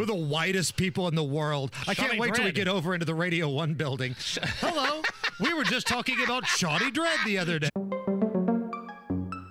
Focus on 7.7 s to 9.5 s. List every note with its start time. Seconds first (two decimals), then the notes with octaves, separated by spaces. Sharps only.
7.76 G3
7.92 C5
8.07 G3
8.22 A3
8.35 F#3
8.48 A#3
8.73 D6
8.89 G#5
9.10 F#2
9.32 E6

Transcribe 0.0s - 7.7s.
We're the whitest people in the world. I can't Shoddy wait till we get over into the Radio One building. Hello. we were just talking about Shawty Dred the other day.